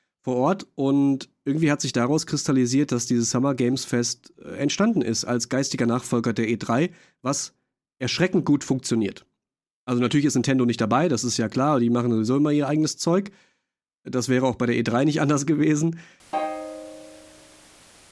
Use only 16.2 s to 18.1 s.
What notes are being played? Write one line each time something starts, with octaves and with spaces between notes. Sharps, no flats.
D#4 C5 C#5 G5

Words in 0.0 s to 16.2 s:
vor Ort. Und irgendwie hat sich daraus kristallisiert, dass dieses Summer Games Fest äh, entstanden ist als geistiger Nachfolger der E3, was erschreckend gut funktioniert. Also natürlich ist Nintendo nicht dabei, das ist ja klar, die machen sowieso immer ihr eigenes Zeug. Das wäre auch bei der E3 nicht anders gewesen.